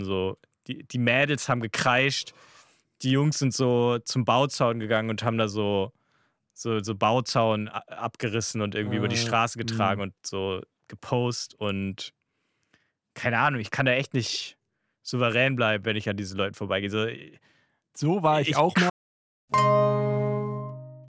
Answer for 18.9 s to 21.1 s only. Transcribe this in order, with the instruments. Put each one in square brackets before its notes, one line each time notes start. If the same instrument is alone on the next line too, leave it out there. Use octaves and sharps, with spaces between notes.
[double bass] C3 [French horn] G#3 [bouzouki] D#4 D#5 [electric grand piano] C6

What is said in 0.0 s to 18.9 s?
So die, die Mädels haben gekreischt, die Jungs sind so zum Bauzaun gegangen und haben da so so, so Bauzaun abgerissen und irgendwie über die Ah, Straße getragen und so gepost und keine Ahnung, ich kann da echt nicht souverän bleiben, wenn ich an diesen Leuten vorbeigehe. So, So war ich, auch mal.